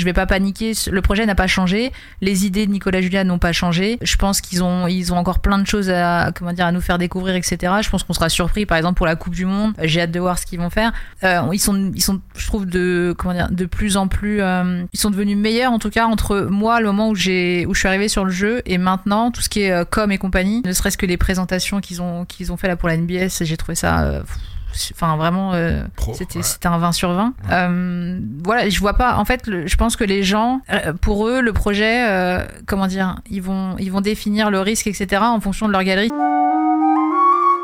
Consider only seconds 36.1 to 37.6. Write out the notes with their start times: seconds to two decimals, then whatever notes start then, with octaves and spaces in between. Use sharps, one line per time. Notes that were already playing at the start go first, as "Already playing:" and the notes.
Already playing: D4
36.19 F#5
36.50 D#4
36.81 G5
36.96 C6
37.11 F4 C#6
37.33 D6
37.43 C#6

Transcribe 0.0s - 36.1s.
Je vais pas paniquer. Le projet n'a pas changé. Les idées de Nicolas Julia n'ont pas changé. Je pense qu'ils ont, ils ont encore plein de choses à, comment dire, à nous faire découvrir, etc. Je pense qu'on sera surpris, par exemple pour la Coupe du Monde j'ai hâte de voir ce qu'ils vont faire. Euh, ils sont, ils sont, je trouve de, comment dire, de plus en plus, euh, ils sont devenus meilleurs en tout cas entre moi, le moment où j'ai, où je suis arrivé sur le jeu et maintenant tout ce qui est euh, com et compagnie, ne serait-ce que les présentations qu'ils ont, qu'ils ont fait là pour la NBS, j'ai trouvé ça enfin vraiment euh, c'était un 20 sur 20 euh, voilà je vois pas. En fait je pense que les gens euh, pour eux le projet euh, comment dire ils vont ils vont définir le risque etc en fonction de leur galerie.